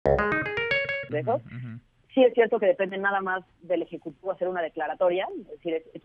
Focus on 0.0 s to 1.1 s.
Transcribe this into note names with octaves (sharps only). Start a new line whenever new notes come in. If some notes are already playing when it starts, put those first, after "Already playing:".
C#2
G#3
D#4
G#4
A#4
C#5
C#5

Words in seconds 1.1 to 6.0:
de eso. Sí es cierto que depende nada más del Ejecutivo hacer una declaratoria, es decir, es,